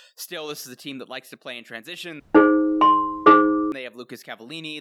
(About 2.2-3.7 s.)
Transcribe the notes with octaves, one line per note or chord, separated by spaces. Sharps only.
D#4 G#4 C5
C6
D#4 G#4 C5 D6